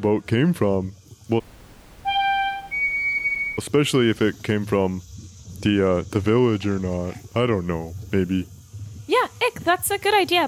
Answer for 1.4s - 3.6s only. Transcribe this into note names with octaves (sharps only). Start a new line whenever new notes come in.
G5
C#7